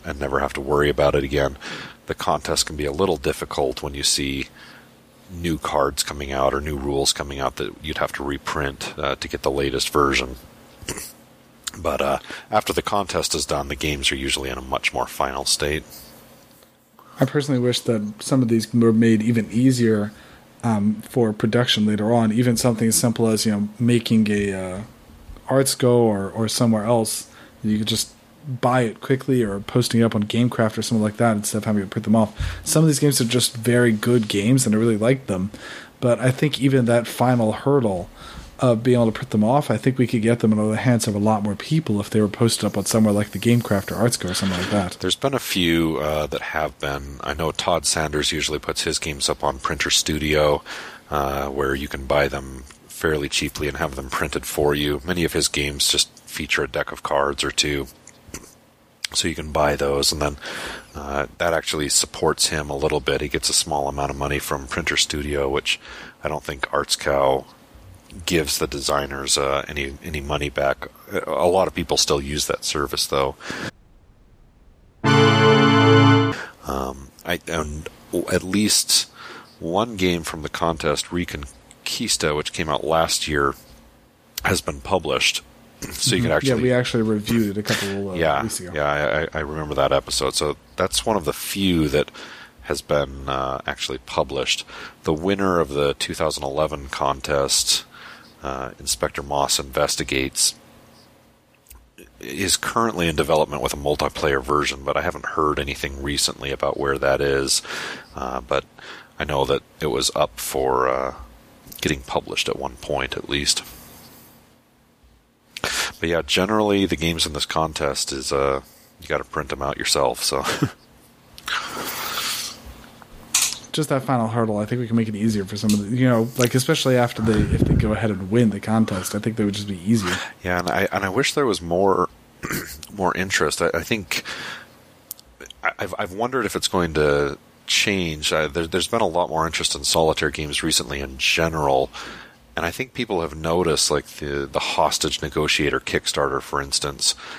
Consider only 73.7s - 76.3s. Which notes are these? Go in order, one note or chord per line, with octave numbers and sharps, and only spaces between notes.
A2 C#3 A4 C6 D6 F#6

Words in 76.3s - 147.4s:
Um, I and at least one game from the contest, Reconquista, which came out last year, has been published. So you can actually yeah, we actually reviewed it a couple uh, yeah, weeks ago. Yeah, I, I remember that episode. So that's one of the few that has been uh, actually published. The winner of the 2011 contest, uh, Inspector Moss Investigates, is currently in development with a multiplayer version, but I haven't heard anything recently about where that is. Uh, but I know that it was up for uh, getting published at one point, at least. But yeah, generally the games in this contest is uh, you got to print them out yourself. So. just that final hurdle, I think we can make it easier for some of the, you know, like especially after they if they go ahead and win the contest, I think they would just be easier. Yeah, and I and I wish there was more more interest. I, I think I've I've wondered if it's going to change. There, there's been a lot more interest in solitaire games recently in general, and I think people have noticed, like the the hostage negotiator Kickstarter, for instance.